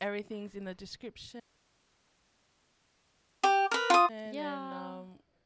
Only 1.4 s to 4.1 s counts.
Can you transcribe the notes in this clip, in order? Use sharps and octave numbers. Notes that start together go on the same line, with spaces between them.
G4
A#4 B4
F4 D#6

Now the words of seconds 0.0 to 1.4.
everything's in the description.